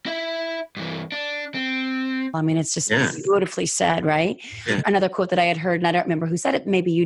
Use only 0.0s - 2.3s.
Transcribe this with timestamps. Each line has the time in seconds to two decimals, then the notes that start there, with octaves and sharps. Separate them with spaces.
0.06 E4 E5
0.77 G2 E3
1.12 D4
1.55 C4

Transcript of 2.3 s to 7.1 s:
I mean, it's just yeah. beautifully said, right? Yeah. Another quote that I had heard, and I don't remember who said it, maybe you